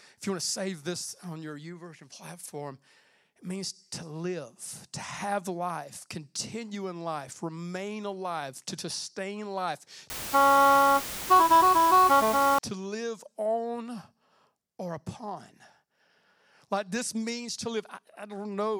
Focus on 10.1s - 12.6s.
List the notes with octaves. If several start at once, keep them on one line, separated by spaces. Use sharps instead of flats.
C#4
F#4
E4
E4
F#4
E4
F#4
C#4
A3
C#4